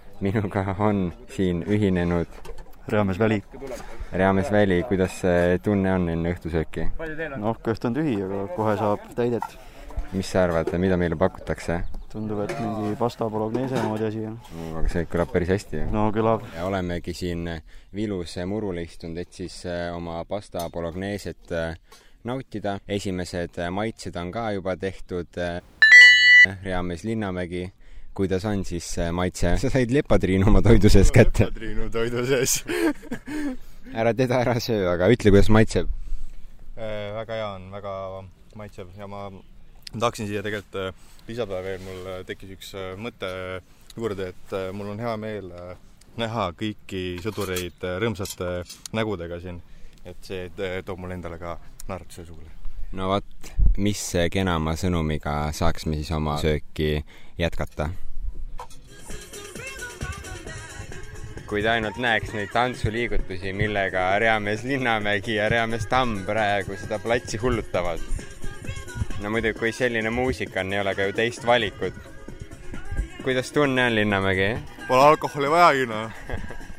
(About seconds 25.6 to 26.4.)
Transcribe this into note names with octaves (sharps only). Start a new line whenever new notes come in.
A6
B6
F#7